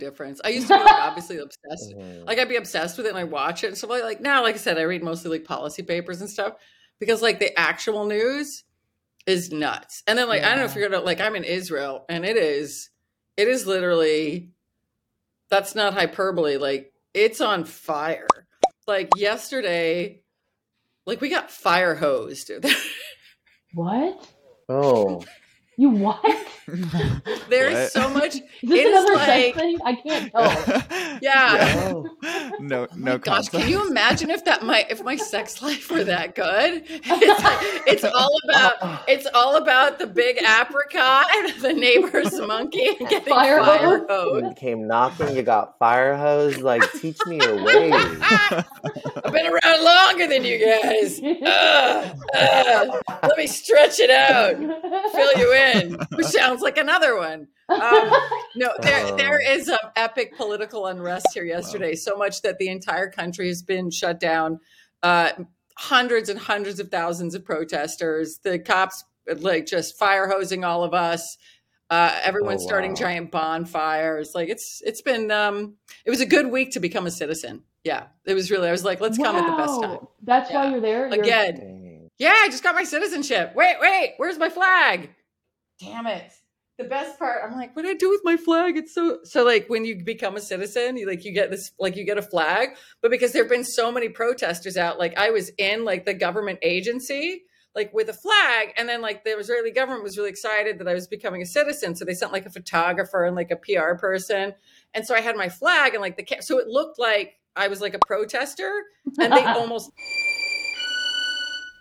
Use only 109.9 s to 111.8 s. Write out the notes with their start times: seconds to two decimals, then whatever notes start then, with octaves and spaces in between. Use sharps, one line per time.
110.02 D7
110.78 F#6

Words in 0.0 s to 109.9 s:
difference. I used to be like obviously obsessed. Mhm. Like I'd be obsessed with it and I watch it and stuff like like now, like I said, I read mostly like policy papers and stuff because like the actual news is nuts. And then like I don't know if you're gonna like I'm in Israel and it is it is literally that's not hyperbole, like it's on fire. Like yesterday, like we got fire hosed. What? Oh, You what? There's What? so much Is this It is another like- sex thing? I can't tell. Yeah. Oh. no, Oh no my gosh, can you imagine if that my if my sex life were that good? It's, like, it's all about it's all about the big apricot, the neighbor's monkey, and getting Fire fire, hose? hose. you came knocking, you got fire hose. Like, teach me your ways. I've been around longer than you guys. Ugh, ugh. let me stretch it out, fill you in. Which sounds like another one. Um, no, there Oh. there is some epic political unrest here yesterday. So much that the entire country has been shut down. Uh, hundreds and hundreds of thousands of protesters. The cops like just fire hosing all of us. Uh, everyone's Oh, starting giant bonfires. Like it's it's been um, it was a good week to become a citizen. Yeah, it was really. I was like, let's come at the best time. Wow. That's why you're there. You're- Again, yeah, I just got my citizenship. Wait, wait, where's my flag? Damn it. The best part, I'm like, what do I do with my flag? It's so so like when you become a citizen, you like you get this like you get a flag, but because there have been so many protesters out, like I was in like the government agency, like with a flag, and then like the Israeli government was really excited that I was becoming a citizen, so they sent like a photographer and like a PR person, and so I had my flag and like the ca- so it looked like I was like a protester, and they almost